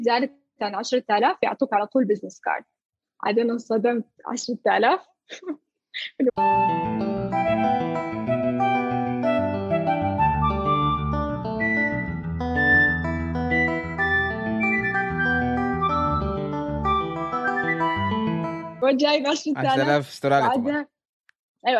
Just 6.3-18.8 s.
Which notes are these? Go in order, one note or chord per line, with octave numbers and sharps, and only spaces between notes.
G3 A5
B1
E3
A2
G3
B1
E4 G5
A2 E5
G5
B3
E3
E4
A2
B2 E5
B2 E5
G4 G5
B3
B2
B2
D4 E5
G2
G3
E3 E5
D4 G5
G2 G5
D2 A5
D2
D6
G3
D3 D6
D2
D2
D4
B1
A3
A2 B6
D4
B1
E2
E2
B3
D3 A6
E2
E2
E4
E2
B3
E3 B6
E4
E2
G4 A6
B1
A3
A2
G4 D7
B6
B1 A6
G4 G6
E2
G6
B3
B2
G4
E2
D6
D4 E6
D2
G3
D3
D4
D2
G4 D6
E3
E4
B3 E6
G6
G4
A6
E3 B6
E4 B5
G2
A3
E3
E4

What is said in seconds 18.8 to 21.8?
وين جايب 10000 10000 استرالي أيوه